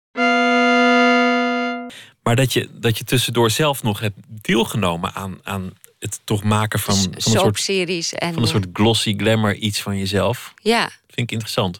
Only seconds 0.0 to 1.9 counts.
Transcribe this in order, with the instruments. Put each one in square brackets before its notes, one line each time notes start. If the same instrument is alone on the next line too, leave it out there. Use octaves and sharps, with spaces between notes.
[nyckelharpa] B3 F5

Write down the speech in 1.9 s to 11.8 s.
Maar dat je, dat je tussendoor zelf nog hebt deelgenomen aan, aan het toch maken van, van, een soort. En, van een soort glossy glamour iets van jezelf. ja, Vind ik interessant.